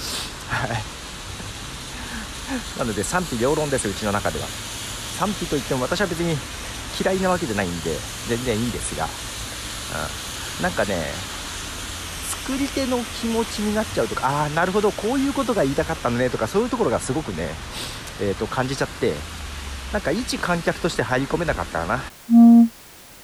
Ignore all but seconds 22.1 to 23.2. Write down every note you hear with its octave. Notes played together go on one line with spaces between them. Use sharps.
A#3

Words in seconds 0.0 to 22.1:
はい。なので賛否両論ですうちの中では。賛否といっても私は別に嫌いなわけじゃないんで全然いいんですが、うん、なんかね作り手の気持ちになっちゃうとかああなるほどこういうことが言いたかったのねとかそういうところがすごくね、えー、と感じちゃってなんか一観客として入り込めなかったかな。